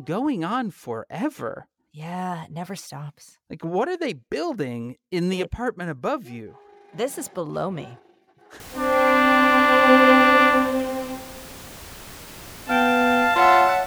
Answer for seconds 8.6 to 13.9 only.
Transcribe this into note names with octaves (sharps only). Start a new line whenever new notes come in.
C4 D4
B3 F5 G5 A5
F4 C#5 E5 F#5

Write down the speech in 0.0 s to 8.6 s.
going on forever. Yeah, it never stops. Like, what are they building in the apartment above you? This is below me.